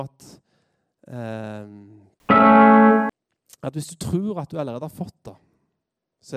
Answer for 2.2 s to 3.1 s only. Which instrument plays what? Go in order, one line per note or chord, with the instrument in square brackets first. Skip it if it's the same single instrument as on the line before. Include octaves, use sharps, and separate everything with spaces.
[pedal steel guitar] A3 C#4 E5